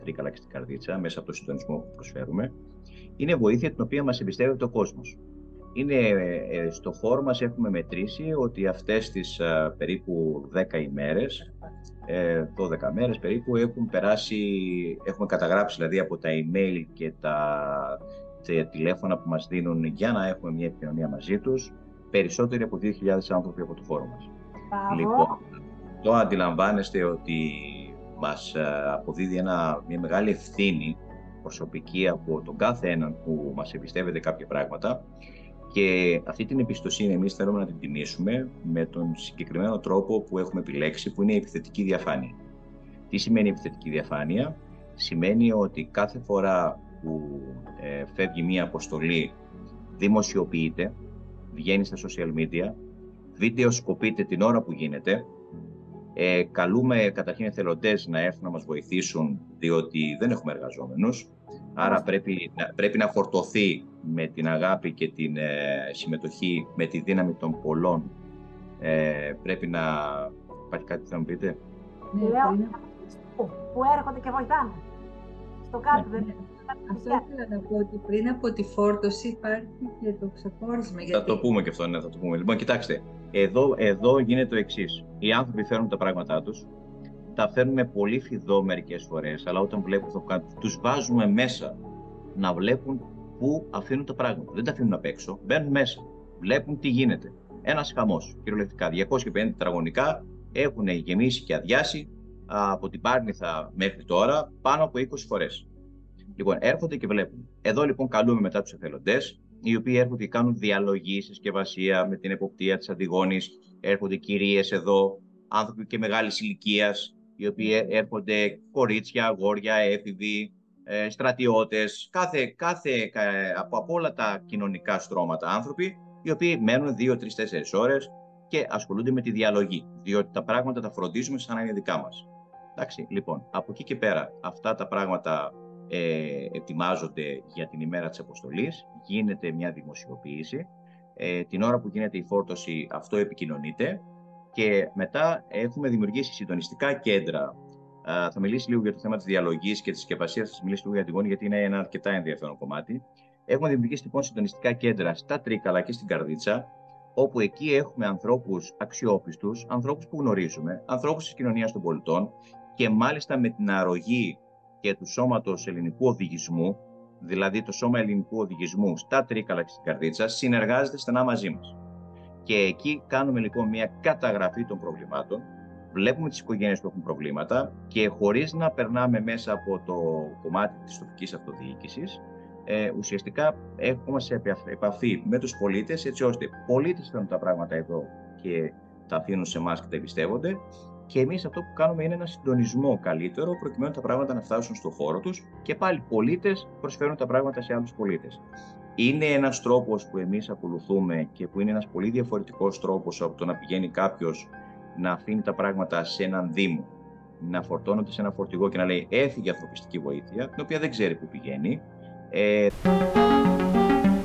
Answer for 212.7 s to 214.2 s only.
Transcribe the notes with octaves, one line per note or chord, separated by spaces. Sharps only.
F#3 G4
F#3
A#3 G#4
C#4
F#3
F#3
A#3 G4
C#4
G3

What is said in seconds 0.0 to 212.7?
Τρίκαλα και στην Καρδίτσα, μέσα από το συντονισμό που προσφέρουμε. Είναι βοήθεια την οποία μας εμπιστεύεται ο κόσμος. Είναι, ε, στο χώρο μας έχουμε μετρήσει ότι αυτές τις περίπου 10 ημέρες 12 ε, μέρες περίπου έχουν περάσει, έχουμε καταγράψει δηλαδή από τα email και τα, τηλέφωνα που μας δίνουν για να έχουμε μια επικοινωνία μαζί τους περισσότεροι από 2.000 άνθρωποι από το φόρο μας. Λοιπόν, το αντιλαμβάνεστε ότι μας ε, αποδίδει ένα, μια μεγάλη ευθύνη προσωπική από τον κάθε έναν που μας εμπιστεύεται κάποια πράγματα και αυτή την εμπιστοσύνη εμείς θέλουμε να την τιμήσουμε με τον συγκεκριμένο τρόπο που έχουμε επιλέξει, που είναι η επιθετική διαφάνεια. Τι σημαίνει επιθετική διαφάνεια; Σημαίνει ότι κάθε φορά που ε, φεύγει μία αποστολή δημοσιοποιείται, βγαίνει στα social media, βίντεο σκοπείται την ώρα που γίνεται, ε, καλούμε καταρχήν εθελοντές να έρθουν να μας βοηθήσουν, διότι δεν έχουμε εργαζόμενους, άρα πρέπει, πρέπει να φορτωθεί με την αγάπη και την ε, συμμετοχή, με τη δύναμη των πολλών, ε, πρέπει να... Υπάρχει κάτι θα μου πείτε; Ναι, Λέω, που έρχονται και βοηθάνε. Στο κάτω ναι. δεν αυτό ήθελα να πω ότι πριν από τη φόρτωση υπάρχει και το ξεχώρισμα. Θα το πούμε και αυτό, ναι, θα το πούμε. Λοιπόν, κοιτάξτε, εδώ, εδώ γίνεται το εξής. Οι άνθρωποι φέρνουν τα πράγματά τους, τα φέρνουμε πολύ φιδό μερικές φορές, αλλά όταν βλέπουν αυτό που κάνουν, τους βάζουμε μέσα να βλέπουν πού αφήνουν τα πράγματα. Δεν τα αφήνουν απ' έξω, μπαίνουν μέσα. Βλέπουν τι γίνεται. Ένας χαμός, κυριολεκτικά. 250 τετραγωνικά έχουν γεμίσει και αδειάσει από την Πάρνηθα μέχρι τώρα πάνω από 20 φορές. Λοιπόν, έρχονται και βλέπουν. Εδώ λοιπόν καλούμε μετά τους εθελοντές, οι οποίοι έρχονται και κάνουν διαλογή, συσκευασία με την εποπτεία της Αντιγόνης. Έρχονται κυρίες εδώ, άνθρωποι και μεγάλης ηλικίας, οι οποίοι έρχονται κορίτσια, αγόρια, έφηβοι, ε, στρατιώτες, κάθε, κάθε, από, από όλα τα κοινωνικά στρώματα άνθρωποι, οι οποίοι μένουν δύο, τρεις, τέσσερις ώρες και ασχολούνται με τη διαλογή, διότι τα πράγματα τα φροντίζουμε σαν να είναι δικά μας. Εντάξει, λοιπόν, από εκεί και πέρα, αυτά τα πράγματα ε, ετοιμάζονται για την ημέρα της αποστολής, γίνεται μια δημοσιοποίηση. Ε, την ώρα που γίνεται η φόρτωση αυτό επικοινωνείται και μετά έχουμε δημιουργήσει συντονιστικά κέντρα. Ε, θα μιλήσει λίγο για το θέμα της διαλογής και της συσκευασίας, θα μιλήσει λίγο για την γόνη γιατί είναι ένα αρκετά ενδιαφέρον κομμάτι. Έχουμε δημιουργήσει λοιπόν συντονιστικά κέντρα στα Τρίκαλα και στην Καρδίτσα, όπου εκεί έχουμε ανθρώπους αξιόπιστους, ανθρώπους που γνωρίζουμε, ανθρώπους της κοινωνίας των πολιτών και μάλιστα με την αρρωγή και του Σώματος Ελληνικού Οδηγισμού, δηλαδή το Σώμα Ελληνικού Οδηγισμού στα Τρίκαλα και στην Καρδίτσα, συνεργάζεται στενά μαζί μας. Και εκεί κάνουμε λοιπόν μια καταγραφή των προβλημάτων, βλέπουμε τις οικογένειες που έχουν προβλήματα και χωρίς να περνάμε μέσα από το κομμάτι της τοπικής αυτοδιοίκησης, ε, ουσιαστικά έχουμε σε επαφή με τους πολίτες, έτσι ώστε οι πολίτες φέρνουν τα πράγματα εδώ και τα αφήνουν σε εμάς και τα εμπιστεύονται και εμείς αυτό που κάνουμε είναι ένα συντονισμό καλύτερο προκειμένου τα πράγματα να φτάσουν στο χώρο τους και πάλι πολίτες προσφέρουν τα πράγματα σε άλλους πολίτες. Είναι ένας τρόπος που εμείς ακολουθούμε και που είναι ένας πολύ διαφορετικός τρόπος από το να πηγαίνει κάποιος να αφήνει τα πράγματα σε έναν Δήμο, να φορτώνονται σε ένα φορτηγό και να λέει έφυγε ανθρωπιστική βοήθεια, την οποία δεν ξέρει που πηγαίνει, ε,